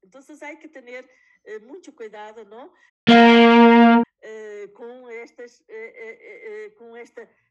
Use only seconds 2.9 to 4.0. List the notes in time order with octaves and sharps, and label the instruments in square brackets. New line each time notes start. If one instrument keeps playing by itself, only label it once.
[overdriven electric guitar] A#3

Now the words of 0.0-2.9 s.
Entonces hay que tener eh, mucho cuidado ¿no?